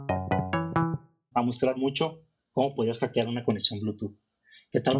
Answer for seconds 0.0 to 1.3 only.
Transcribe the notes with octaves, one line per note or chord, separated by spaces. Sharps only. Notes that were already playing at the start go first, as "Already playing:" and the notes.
Already playing: C#3
F#2 D#5
F#2 B4
E3 C#5
E3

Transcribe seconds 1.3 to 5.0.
a mostrar mucho cómo podías hackear una conexión Bluetooth. Que tal